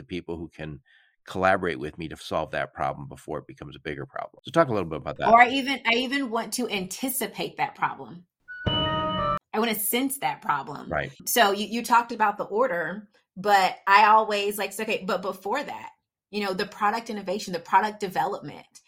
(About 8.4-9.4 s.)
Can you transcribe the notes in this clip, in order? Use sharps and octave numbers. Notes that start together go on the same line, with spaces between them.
F#6
F#2 C#3 D4 D#4 F#7
E3 A#6
F#3 D#5
F1 E2 D5 E6